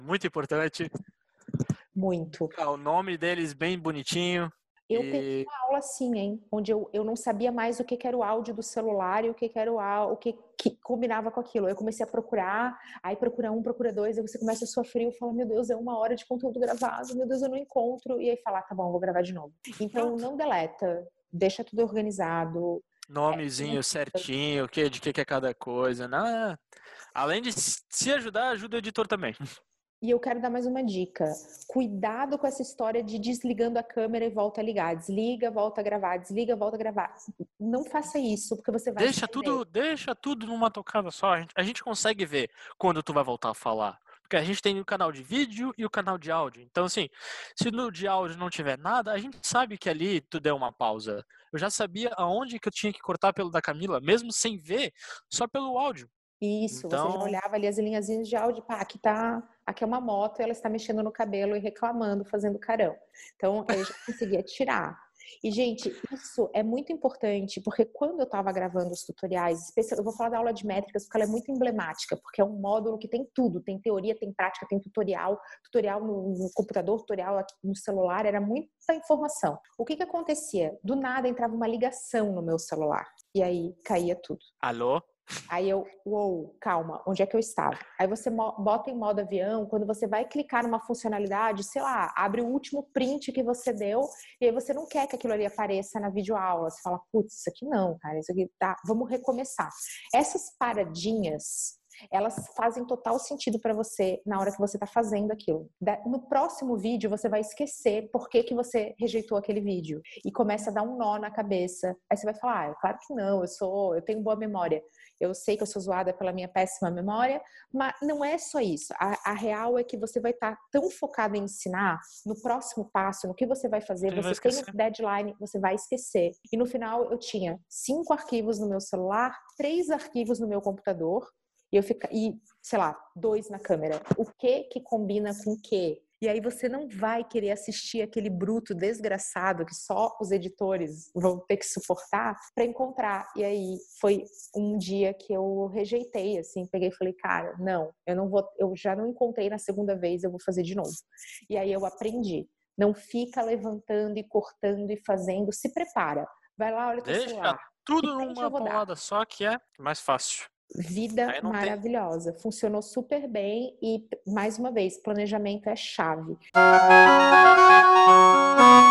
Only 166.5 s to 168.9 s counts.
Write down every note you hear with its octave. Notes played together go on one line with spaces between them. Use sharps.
F#3 F5
F#5
F#3
G#5
C#4 B5
A#5
F#4 G#5
F5
F#4 F#5
G#5
F#4
A#5
F#3 C#6
C#4
B3 C#6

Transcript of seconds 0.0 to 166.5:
muito importante. Muito. O nome deles bem bonitinho. Eu e... peguei uma aula assim, hein? Onde eu, eu não sabia mais o que, que era o áudio do celular e o que, que era o, o que, que combinava com aquilo. Eu comecei a procurar, aí procura um, procura dois, aí você começa a sofrer e fala, meu Deus, é uma hora de conteúdo gravado, meu Deus, eu não encontro. E aí fala, ah, tá bom, vou gravar de novo. Então, não deleta, deixa tudo organizado, Nomezinho é, certinho, que, de que, que é cada coisa. Né? Além de se ajudar, ajuda o editor também. E eu quero dar mais uma dica. Cuidado com essa história de desligando a câmera e volta a ligar. Desliga, volta a gravar, desliga, volta a gravar. Não faça isso, porque você vai. Deixa tudo, deixa tudo numa tocada só. A gente, a gente consegue ver quando tu vai voltar a falar. Porque a gente tem o canal de vídeo e o canal de áudio. Então, assim, se no de áudio não tiver nada, a gente sabe que ali tu deu uma pausa. Eu já sabia aonde que eu tinha que cortar pelo da Camila, mesmo sem ver, só pelo áudio. Isso, então... você já olhava ali as linhazinhas de áudio, pá, aqui tá, aqui é uma moto, ela está mexendo no cabelo e reclamando, fazendo carão. Então, eu já conseguia tirar. E, gente, isso é muito importante, porque quando eu estava gravando os tutoriais, eu vou falar da aula de métricas, porque ela é muito emblemática, porque é um módulo que tem tudo, tem teoria, tem prática, tem tutorial, tutorial no, no computador, tutorial no celular, era muita informação. O que que acontecia? Do nada entrava uma ligação no meu celular, e aí caía tudo. Alô? Aí eu, uou, calma, onde é que eu estava? Aí você bota em modo avião, quando você vai clicar numa funcionalidade, sei lá, abre o último print que você deu, e aí você não quer que aquilo ali apareça na videoaula. Você fala, putz, isso aqui não, cara, isso aqui tá, vamos recomeçar. Essas paradinhas elas fazem total sentido para você na hora que você está fazendo aquilo. No próximo vídeo, você vai esquecer por que, que você rejeitou aquele vídeo e começa a dar um nó na cabeça. Aí você vai falar: ah, claro que não, eu sou, eu tenho boa memória. Eu sei que eu sou zoada pela minha péssima memória, mas não é só isso. A, a real é que você vai estar tá tão focado em ensinar no próximo passo, no que você vai fazer, você tem o deadline, você vai esquecer. E no final eu tinha cinco arquivos no meu celular, três arquivos no meu computador e eu fica e sei lá, dois na câmera. O que que combina com o que? E aí você não vai querer assistir aquele bruto desgraçado que só os editores vão ter que suportar para encontrar. E aí foi um dia que eu rejeitei, assim, peguei e falei, cara, não, eu não vou, eu já não encontrei na segunda vez, eu vou fazer de novo. E aí eu aprendi. Não fica levantando e cortando e fazendo, se prepara. Vai lá, olha o teu Deixa celular. tudo numa paulada só que é mais fácil. Vida maravilhosa, tem... funcionou super bem e, mais uma vez, planejamento é chave.